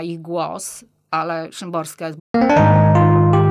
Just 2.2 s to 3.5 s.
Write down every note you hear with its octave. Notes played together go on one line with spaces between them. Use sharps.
A#3
C4
D4
G#2 D#3 D#4
F4
G4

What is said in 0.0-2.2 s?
ich głos, ale Szymborska jest